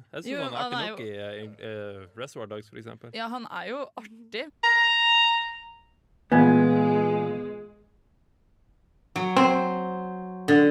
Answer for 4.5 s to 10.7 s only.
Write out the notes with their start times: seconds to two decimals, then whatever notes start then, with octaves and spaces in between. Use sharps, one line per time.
4.64 A#5
6.32 A#2 E3 G#3 B3 G#5 G#6
9.16 F#3
9.37 C4 C5
10.48 D3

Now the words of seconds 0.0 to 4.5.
Jeg synes Jo, han er artig han er nok i uh, uh, Reservoir Dogs, for eksempel. Ja, han er jo artig,